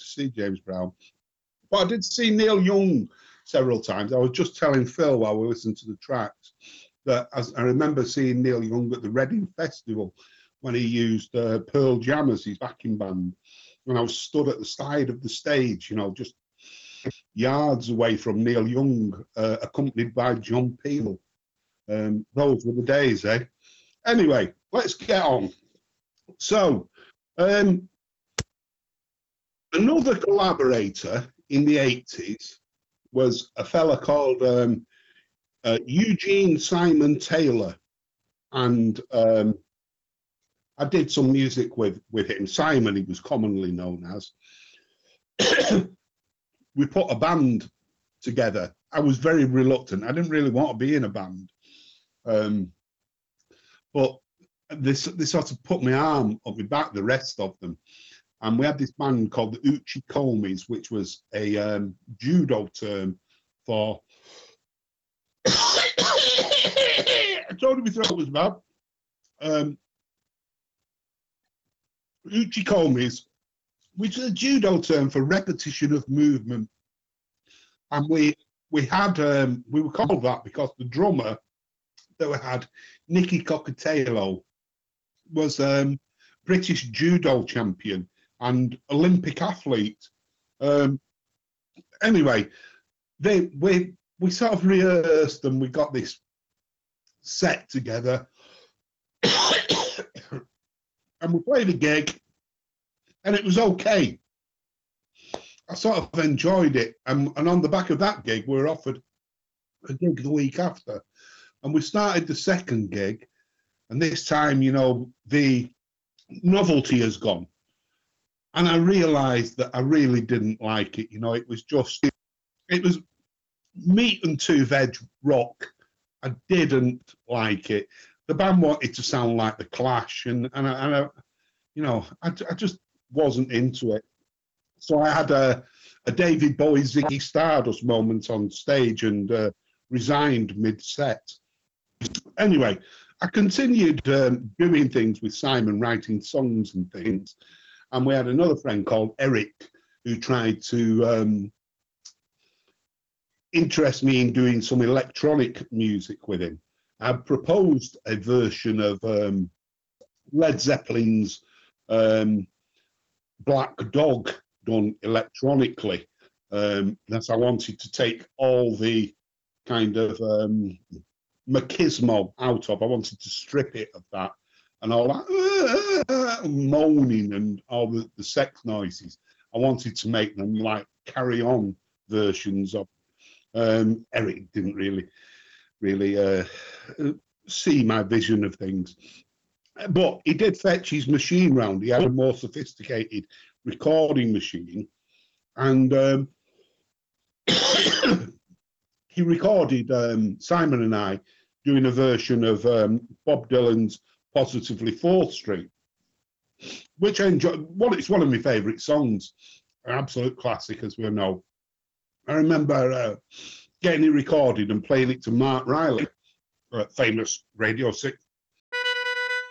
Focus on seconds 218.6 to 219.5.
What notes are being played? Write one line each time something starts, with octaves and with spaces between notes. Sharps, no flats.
B4
B4
B4
B4
B4
B4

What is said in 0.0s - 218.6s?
see James Brown. But I did see Neil Young several times. I was just telling Phil while we listened to the tracks that I remember seeing Neil Young at the Reading Festival when he used uh, Pearl Jam as his backing band. And I was stood at the side of the stage, you know, just yards away from Neil Young, uh, accompanied by John Peel. Um, those were the days, eh? Anyway, let's get on. So, um, another collaborator in the 80s was a fella called um, uh, Eugene Simon Taylor. And um, I did some music with, with him. Simon, he was commonly known as. we put a band together. I was very reluctant. I didn't really want to be in a band. Um, but this they sort of put my arm on my back, the rest of them. And we had this band called the Uchi Komis, which was a um, judo term for. I told you my throat was bad. Um, Uchi Komis, which is a judo term for repetition of movement. And we we had um, we were called that because the drummer that we had, Nicky Cockatiello, was um, British judo champion and Olympic athlete. Um, anyway, they we we sort of rehearsed and we got this set together, and we played a gig, and it was okay. I sort of enjoyed it, and, and on the back of that gig, we were offered a gig the week after, and we started the second gig, and this time, you know, the novelty has gone. And I realised that I really didn't like it. You know, it was just, it was meat and two veg rock. I didn't like it. The band wanted to sound like the Clash, and and I, and I you know, I, I just wasn't into it. So I had a a David Bowie Ziggy Stardust moment on stage and uh, resigned mid set. Anyway, I continued um, doing things with Simon, writing songs and things. And we had another friend called Eric who tried to um, interest me in doing some electronic music with him. I proposed a version of um, Led Zeppelin's um, Black Dog done electronically. Um, that I wanted to take all the kind of um, machismo out of. I wanted to strip it of that and all that moaning and all the, the sex noises. I wanted to make them like carry on versions of. Um, Eric didn't really, really uh, see my vision of things, but he did fetch his machine round. He had a more sophisticated recording machine, and um, he recorded um, Simon and I doing a version of um, Bob Dylan's "Positively Fourth Street," which I enjoy. Well, it's one of my favourite songs, an absolute classic, as we know. I remember uh, getting it recorded and playing it to Marc Riley, famous Radio Six